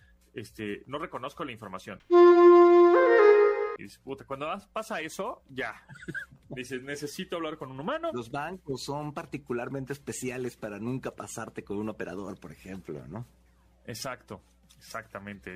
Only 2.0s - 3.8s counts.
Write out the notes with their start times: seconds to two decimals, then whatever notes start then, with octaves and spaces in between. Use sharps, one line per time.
2.11 F4
2.34 F4
2.95 C5
3.06 A#4
3.19 G#4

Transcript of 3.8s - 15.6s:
Y dices, puta, cuando pasa eso, ya. dices, necesito hablar con un humano. Los bancos son particularmente especiales para nunca pasarte con un operador, por ejemplo, ¿no? Exacto, exactamente.